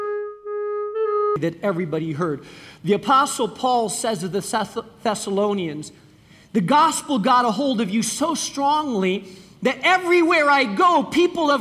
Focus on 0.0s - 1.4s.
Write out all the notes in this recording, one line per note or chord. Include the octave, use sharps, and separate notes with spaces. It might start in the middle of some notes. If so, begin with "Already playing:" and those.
Already playing: G#4
G#4
A4
G#4